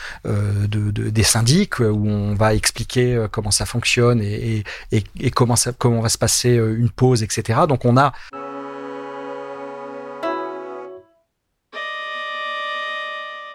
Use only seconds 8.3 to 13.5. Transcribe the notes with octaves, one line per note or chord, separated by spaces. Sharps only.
C#3 B3 C#4 E6
E4 F#4 C#5
D5 D#5